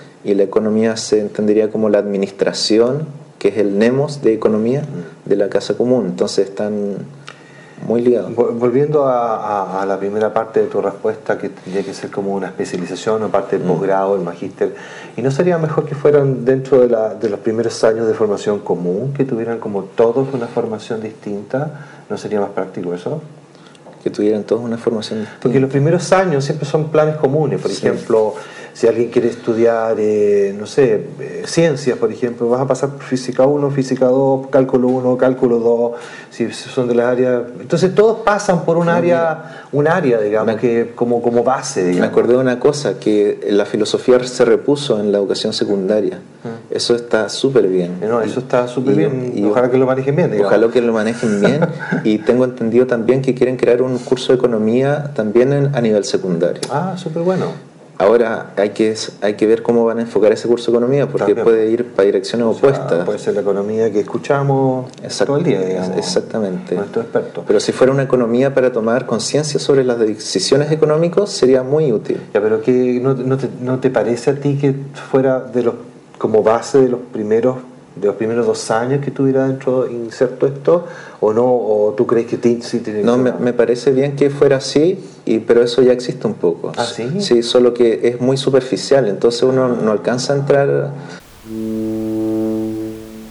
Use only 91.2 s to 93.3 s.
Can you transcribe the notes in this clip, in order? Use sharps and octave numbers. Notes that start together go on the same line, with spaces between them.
A2